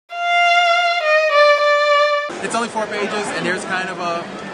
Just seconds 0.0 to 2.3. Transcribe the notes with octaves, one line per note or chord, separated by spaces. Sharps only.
F5
D#5
D5
D5